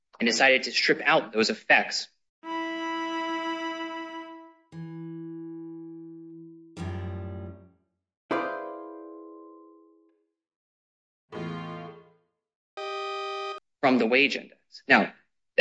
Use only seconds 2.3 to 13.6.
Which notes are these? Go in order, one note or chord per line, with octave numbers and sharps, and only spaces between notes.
E4 B5
E3
F#2 A2 F3 G3
E4 G#4 B4 C5 D5 F5
E2 A2 G#3 F4
G4 D#5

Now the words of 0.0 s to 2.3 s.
and decided to strip out those effects